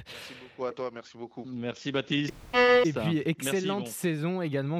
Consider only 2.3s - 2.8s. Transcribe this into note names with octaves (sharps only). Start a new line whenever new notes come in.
B3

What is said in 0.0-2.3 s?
Merci beaucoup à toi, merci beaucoup. Merci, Baptiste.